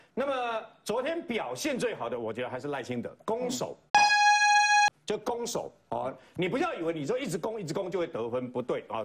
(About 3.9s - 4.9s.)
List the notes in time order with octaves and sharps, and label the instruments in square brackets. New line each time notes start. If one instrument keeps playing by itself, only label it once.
[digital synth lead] G#5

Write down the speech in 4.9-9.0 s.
就攻守哦，你不要以为你说一直攻一直攻就会得分，不对啊！